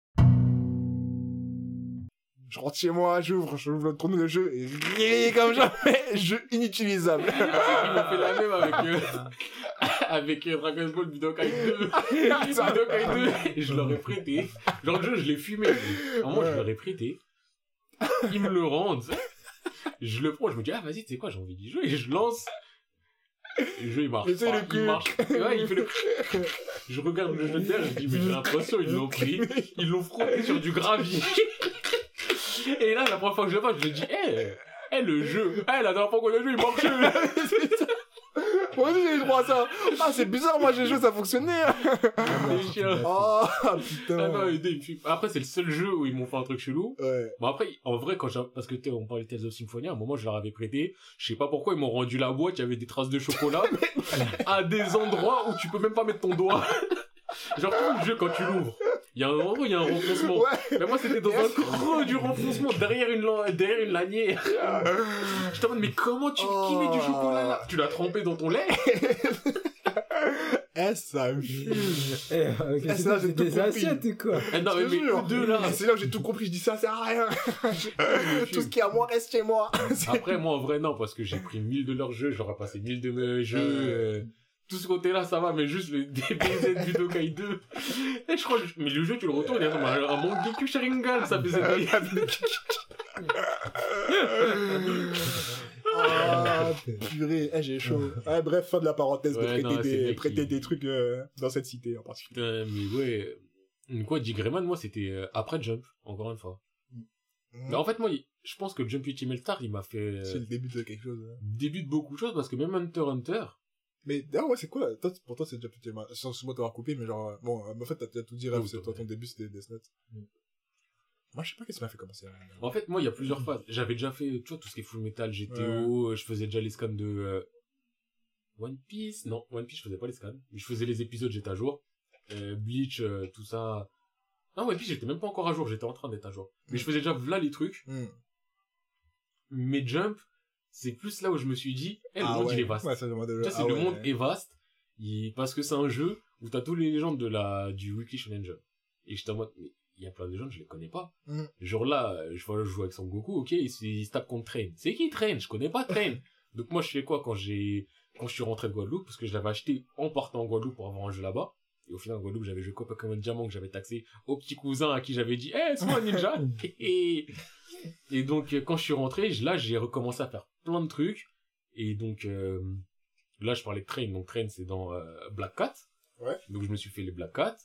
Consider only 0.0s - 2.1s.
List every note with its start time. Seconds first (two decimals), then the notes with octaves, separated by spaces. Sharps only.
0.18 F#2 B2